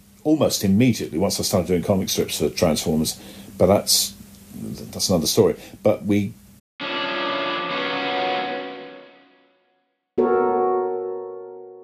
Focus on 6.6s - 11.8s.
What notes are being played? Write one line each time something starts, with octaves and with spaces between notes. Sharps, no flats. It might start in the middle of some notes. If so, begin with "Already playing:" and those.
F3 C#4 D4
B3 C#4 F4 F#4
B3 F#4 A4 A#4 C#5